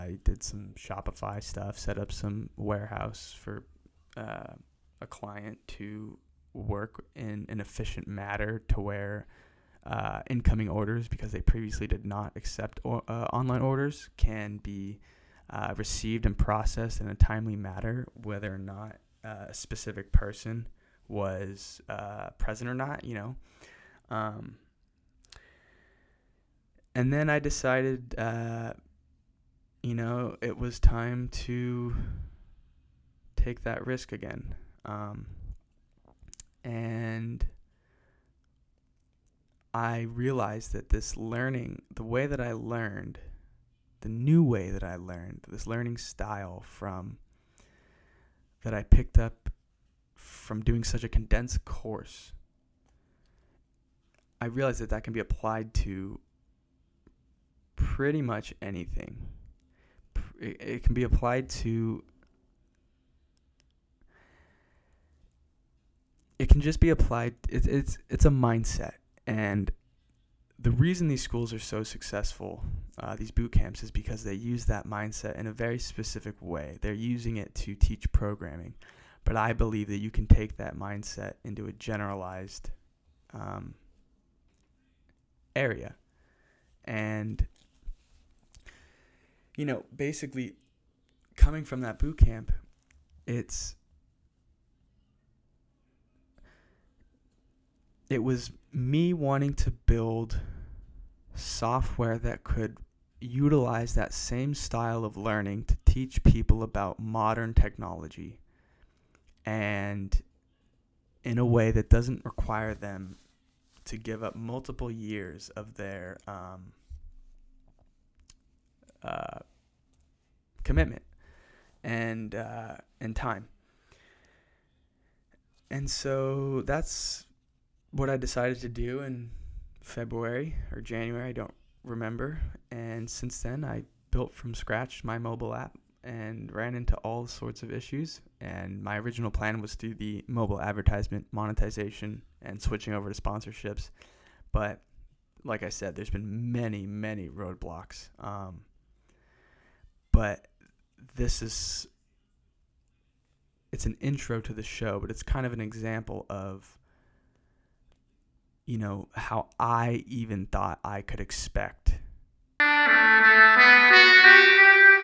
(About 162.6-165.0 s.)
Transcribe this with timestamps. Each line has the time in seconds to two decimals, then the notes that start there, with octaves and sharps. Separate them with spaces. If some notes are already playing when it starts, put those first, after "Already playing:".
Already playing: D4
162.87 A3
163.21 A3
163.57 B3
163.91 F#4
164.25 G4
164.60 G4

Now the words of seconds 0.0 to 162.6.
I did some Shopify stuff, set up some warehouse for uh, a client to work in an efficient manner to where uh, incoming orders, because they previously did not accept uh, online orders, can be uh, received and processed in a timely manner, whether or not uh, a specific person was uh, present or not, you know. Um, and then I decided, uh, you know, it was time to take that risk again. Um, and I realized that this learning, the way that I learned, the new way that I learned, this learning style from that I picked up from doing such a condensed course, I realized that that can be applied to pretty much anything. It, it can be applied to it can just be applied. It's it's it's a mindset, and the reason these schools are so successful, uh, these boot camps, is because they use that mindset in a very specific way. They're using it to teach programming, but I believe that you can take that mindset into a generalized um, area, and you know, basically, coming from that boot camp, it's it was me wanting to build software that could utilize that same style of learning to teach people about modern technology and in a way that doesn't require them to give up multiple years of their um, uh, commitment and uh, and time. And so that's what I decided to do in February or January, I don't remember. And since then, I built from scratch my mobile app and ran into all sorts of issues. And my original plan was to do the mobile advertisement monetization and switching over to sponsorships. But like I said, there's been many, many roadblocks. Um, but this is it's an intro to the show, but it's kind of an example of you know, how I even thought I could expect